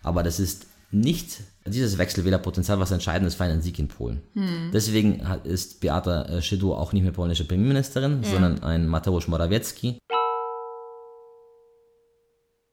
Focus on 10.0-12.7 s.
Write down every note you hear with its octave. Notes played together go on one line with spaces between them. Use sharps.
A#4 F#5 A5 B5 E6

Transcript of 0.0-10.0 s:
Aber das ist nicht dieses Wechselwählerpotenzial, was entscheidend ist für einen Sieg in Polen. Deswegen hat, ist Beata äh, Szydło auch nicht mehr polnische Premierministerin, sondern ein Mateusz Morawiecki,